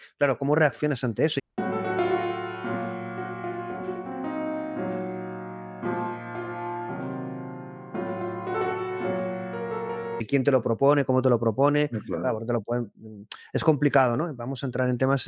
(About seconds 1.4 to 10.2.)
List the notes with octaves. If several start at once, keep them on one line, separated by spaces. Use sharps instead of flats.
A2 F#3 F#4
A4
F#4
F4
F#4
A#2 F#3
F#4
F4
A#2 F#3 F#4
F#4
C4
D#4
A#2 F#3
A#2 F3
F4
C3 D#3 F#3
A2 F#3 F4
F4
F#4
A4
F#4
A#2 F#3
A#4
A4
A#4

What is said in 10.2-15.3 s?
¿Y quién te lo propone? ¿Cómo te lo propone? Claro, porque lo pueden- Es complicado, ¿no? Vamos a entrar en temas...